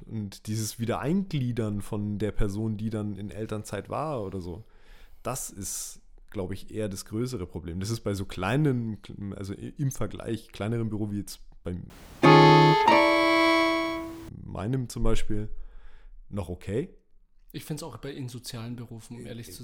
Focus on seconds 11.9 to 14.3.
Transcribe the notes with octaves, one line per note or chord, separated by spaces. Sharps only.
D#3 C#4 F4 G#4 A4
E4 D5 A#5 C#6